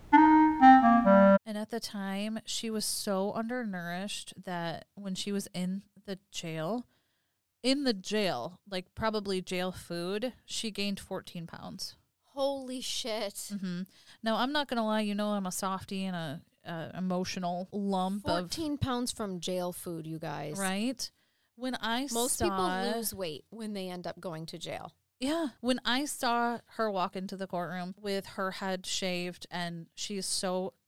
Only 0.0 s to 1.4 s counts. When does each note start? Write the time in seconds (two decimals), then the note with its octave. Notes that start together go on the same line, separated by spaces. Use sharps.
0.13 D4
0.17 D#4
0.62 C4
0.83 A#3
1.05 G3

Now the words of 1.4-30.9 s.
And at the time, she was so undernourished that when she was in the jail, in the jail, like probably jail food, she gained 14 pounds. Holy shit! hmm Now, I'm not going to lie, you know, I'm a softie and a, a emotional lump of Fourteen pounds from jail food, you guys. right? When I Most saw, people lose weight when they end up going to jail. Yeah. When I saw her walk into the courtroom with her head shaved and she's so